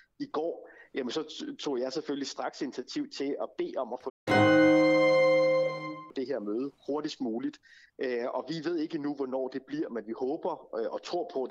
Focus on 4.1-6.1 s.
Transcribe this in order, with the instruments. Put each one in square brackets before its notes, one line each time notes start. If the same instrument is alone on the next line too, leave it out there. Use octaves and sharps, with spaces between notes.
[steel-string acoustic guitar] D#3 D#4 F#5 [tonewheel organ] C5 [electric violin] C6